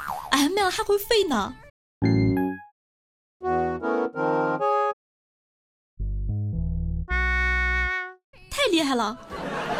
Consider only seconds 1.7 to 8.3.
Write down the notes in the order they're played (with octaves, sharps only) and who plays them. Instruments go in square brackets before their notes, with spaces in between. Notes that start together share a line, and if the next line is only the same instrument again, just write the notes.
[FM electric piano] A1 A2 C7 [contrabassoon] F#2
[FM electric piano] G#5
[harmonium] E2 F#4
A3 B3 C#4 E4 A#4
D#3 F3 C4 A#4
G#4 C#5 G#5
[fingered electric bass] G1
G#2
D1 G1 E3
[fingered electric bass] B1 [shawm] F#4